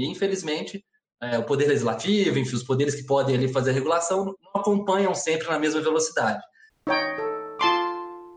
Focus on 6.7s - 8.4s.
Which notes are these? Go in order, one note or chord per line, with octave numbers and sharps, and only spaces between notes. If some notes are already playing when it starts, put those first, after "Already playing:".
D#4 C#5 G5
A4
F4 A5 C6 D6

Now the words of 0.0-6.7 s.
E infelizmente é, o poder legislativo, enfim, os poderes que podem ali fazer a regulação não acompanham sempre na mesma velocidade.